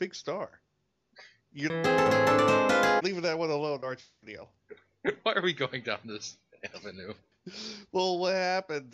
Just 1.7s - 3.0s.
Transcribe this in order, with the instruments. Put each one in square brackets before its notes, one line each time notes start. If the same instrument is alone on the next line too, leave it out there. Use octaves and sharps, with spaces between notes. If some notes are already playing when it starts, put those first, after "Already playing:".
Already playing: [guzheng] E3
C4 G#4
A4
A2
G#4
D4 A4
D5
G#3 C5
F4 B4
G#4